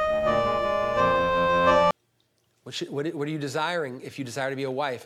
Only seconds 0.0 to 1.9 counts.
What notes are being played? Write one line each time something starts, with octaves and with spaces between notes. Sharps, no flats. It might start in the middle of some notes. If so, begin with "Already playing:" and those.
Already playing: D#5
D2
A#2 D5
G#3
G#3
A#2
F2 C5
F2
F2
F2
F3 D5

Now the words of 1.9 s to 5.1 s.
What, should, what, what, are you desiring if you desire to be a wife?